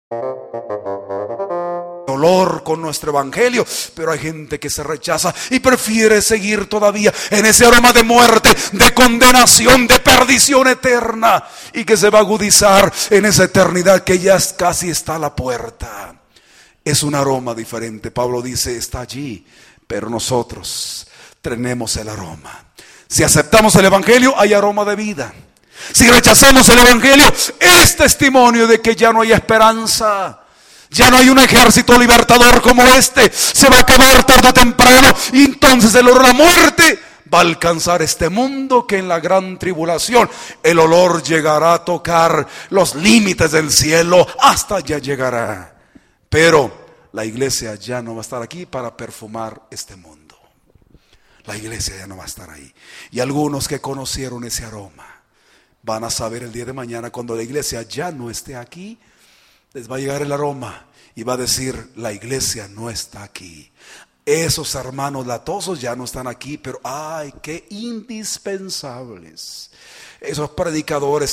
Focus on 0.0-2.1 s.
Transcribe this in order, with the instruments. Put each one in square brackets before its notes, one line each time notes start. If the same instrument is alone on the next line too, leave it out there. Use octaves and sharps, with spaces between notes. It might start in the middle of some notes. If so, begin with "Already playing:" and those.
[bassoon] A#2
C3
A#2
G#2
G2
G2
G#2
A#2
G3
F3